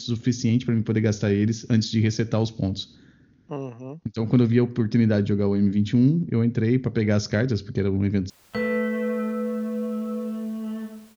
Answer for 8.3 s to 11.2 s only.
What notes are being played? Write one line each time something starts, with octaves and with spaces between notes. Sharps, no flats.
A3 B4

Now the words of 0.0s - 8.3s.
suficiente para mim poder gastar eles antes de resetar os pontos. Uhum. Então, quando eu vi a oportunidade de jogar o M21, eu entrei para pegar as cartas, porque era um evento